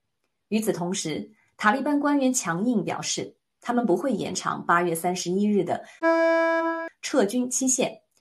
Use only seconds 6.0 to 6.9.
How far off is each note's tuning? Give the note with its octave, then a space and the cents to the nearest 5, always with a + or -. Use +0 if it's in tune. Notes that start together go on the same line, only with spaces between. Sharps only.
E4 +0